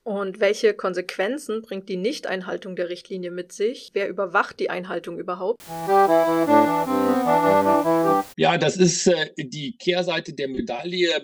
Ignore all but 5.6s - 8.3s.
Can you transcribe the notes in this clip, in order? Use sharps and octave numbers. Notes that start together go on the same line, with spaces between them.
E3
G3 G4
E3 E4
E3
A2 D4
E3
G2 C4
B3
E3 D4
G2
E3 D4
E3 E4
G2 G4